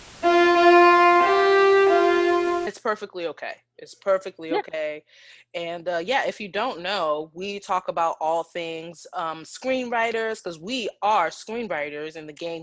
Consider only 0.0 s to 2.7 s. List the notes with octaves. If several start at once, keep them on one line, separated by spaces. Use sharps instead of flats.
F4
F4
G4
F4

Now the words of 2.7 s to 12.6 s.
it's perfectly okay. It's perfectly Yeah. okay. And uh, yeah, if you don't know, we talk about all things um, screenwriters because we are screenwriters in the game